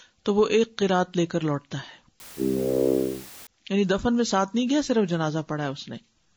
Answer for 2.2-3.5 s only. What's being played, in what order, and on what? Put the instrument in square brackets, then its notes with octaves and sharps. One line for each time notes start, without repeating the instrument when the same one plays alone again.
[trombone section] C2